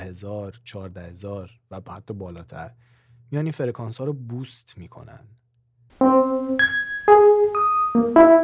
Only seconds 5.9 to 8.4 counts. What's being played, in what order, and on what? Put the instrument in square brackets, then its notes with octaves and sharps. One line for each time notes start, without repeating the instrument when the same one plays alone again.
[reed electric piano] C4
G#6
G#4
D#6
A#3
E4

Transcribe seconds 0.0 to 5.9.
هزار چارده هزار و حتی بالاتر میان این فرکانس ها رو boost می‌کنن.